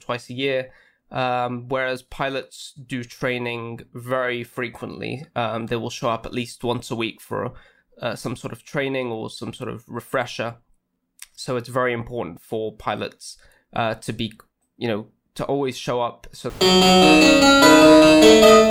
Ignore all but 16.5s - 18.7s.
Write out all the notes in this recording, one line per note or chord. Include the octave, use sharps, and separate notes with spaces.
F#3
F#3
D#3
C#4
C#4
D#3 B4
D#3
D#3
A3 C#5
A3 D#5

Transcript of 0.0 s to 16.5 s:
twice a year, um, whereas pilots do training very frequently. Um, they will show up at least once a week for uh, some sort of training or some sort of refresher. So it's very important for pilots uh, to be, you know, to always show up so